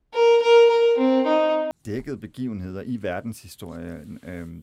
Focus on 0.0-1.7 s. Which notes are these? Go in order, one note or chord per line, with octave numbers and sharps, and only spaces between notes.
A#4
A#4
A#4
C4
D#4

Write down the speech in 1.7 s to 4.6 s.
dækkede begivenheder i verdenshistorien, øh,